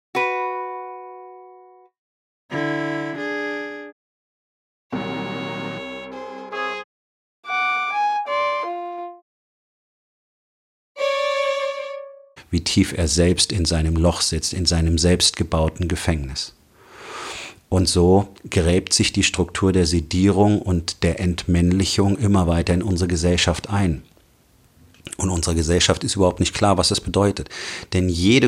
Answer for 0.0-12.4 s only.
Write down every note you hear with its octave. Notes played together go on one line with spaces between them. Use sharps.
F#4 B4
D3 E4
D4 G#4
C2 A#2 D#3 F#3 C#5
G#4 C5
G#4 C5 C#5 E5
F#5 D6
G#5
D5 C6
F4
C#5 D5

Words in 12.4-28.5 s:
wie tief er selbst in seinem Loch sitzt, in seinem selbstgebauten Gefängnis. Und so gräbt sich die Struktur der Sedierung und der Entmännlichung immer weiter in unsere Gesellschaft ein. Und unserer Gesellschaft ist überhaupt nicht klar, was das bedeutet. Denn jede